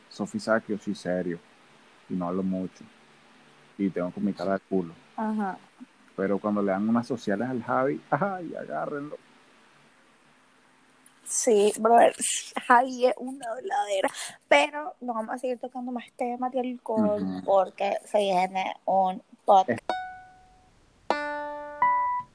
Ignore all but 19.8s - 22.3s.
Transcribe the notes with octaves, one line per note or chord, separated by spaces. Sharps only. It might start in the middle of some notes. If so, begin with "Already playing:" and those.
F#5
D4
B5